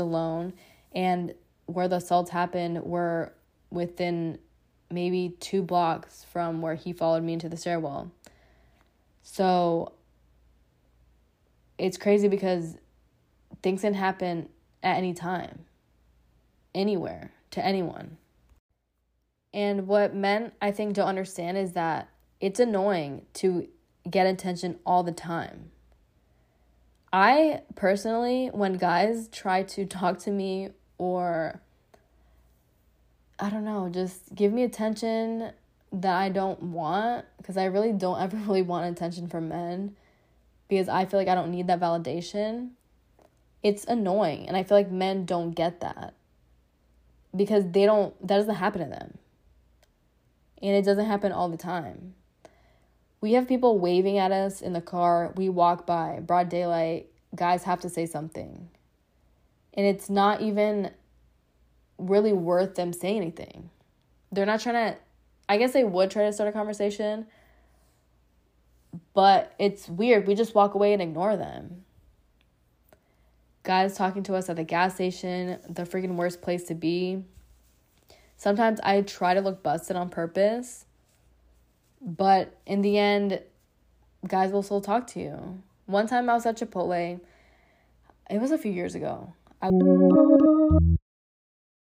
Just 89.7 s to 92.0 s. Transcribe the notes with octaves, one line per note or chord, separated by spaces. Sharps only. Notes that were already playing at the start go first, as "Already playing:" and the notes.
Already playing: F#3
C#4
D#4
D#4
E2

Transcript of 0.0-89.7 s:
alone, and where the assaults happened were within maybe two blocks from where he followed me into the stairwell. So it's crazy because things can happen at any time, anywhere, to anyone. And what men, I think, don't understand is that it's annoying to get attention all the time. I personally, when guys try to talk to me or I don't know, just give me attention that I don't want because I really don't ever really want attention from men because I feel like I don't need that validation. It's annoying and I feel like men don't get that because they don't that doesn't happen to them. And it doesn't happen all the time. We have people waving at us in the car, we walk by, broad daylight, guys have to say something. And it's not even really worth them saying anything. They're not trying to, I guess they would try to start a conversation, but it's weird. We just walk away and ignore them. Guys talking to us at the gas station, the freaking worst place to be. Sometimes I try to look busted on purpose, but in the end, guys will still talk to you. One time I was at Chipotle, it was a few years ago. I